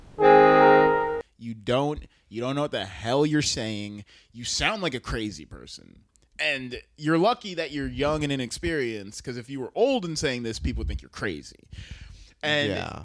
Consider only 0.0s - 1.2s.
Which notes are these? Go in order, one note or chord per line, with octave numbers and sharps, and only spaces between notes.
D#3 G#3 C4 G#4
A#4